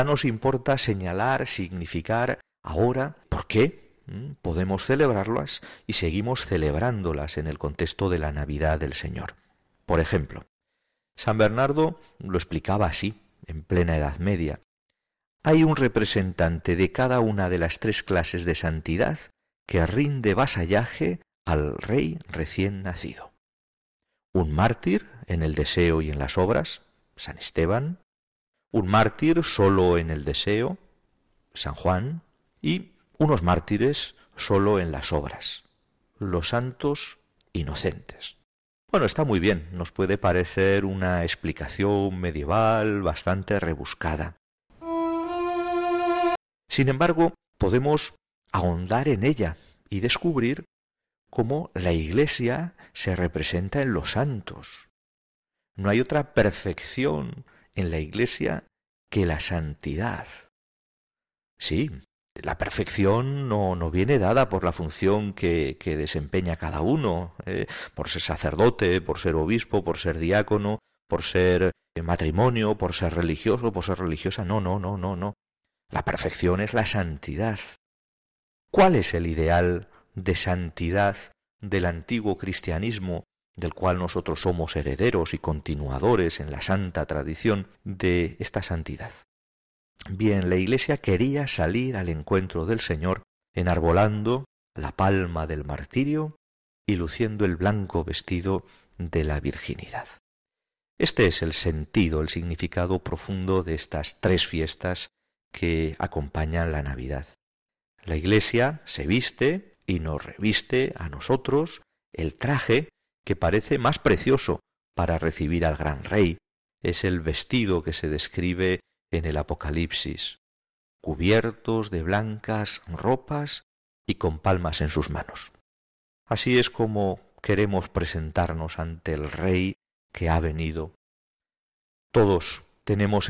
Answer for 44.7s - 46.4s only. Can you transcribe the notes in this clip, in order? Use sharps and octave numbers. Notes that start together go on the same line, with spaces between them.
E4
F4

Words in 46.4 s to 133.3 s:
Sin embargo, podemos ahondar en ella y descubrir cómo la Iglesia se representa en los santos. No hay otra perfección en la Iglesia que la santidad. Sí, la perfección no, no viene dada por la función que, que desempeña cada uno, eh, por ser sacerdote, por ser obispo, por ser diácono, por ser matrimonio, por ser religioso, por ser religiosa. No, no, no, no, no. La perfección es la santidad. ¿Cuál es el ideal de santidad del antiguo cristianismo, del cual nosotros somos herederos y continuadores en la santa tradición de esta santidad. Bien, la Iglesia quería salir al encuentro del Señor enarbolando la palma del martirio y luciendo el blanco vestido de la virginidad. Este es el sentido, el significado profundo de estas tres fiestas que acompañan la Navidad. La Iglesia se viste y nos reviste a nosotros el traje que parece más precioso para recibir al gran rey. Es el vestido que se describe en el Apocalipsis, cubiertos de blancas ropas y con palmas en sus manos. Así es como queremos presentarnos ante el Rey que ha venido. Todos tenemos